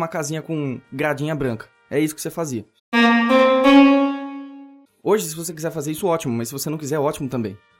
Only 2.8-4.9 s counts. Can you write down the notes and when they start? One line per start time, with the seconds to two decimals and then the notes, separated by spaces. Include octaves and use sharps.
2.93 A#3
3.29 C4
3.64 C#4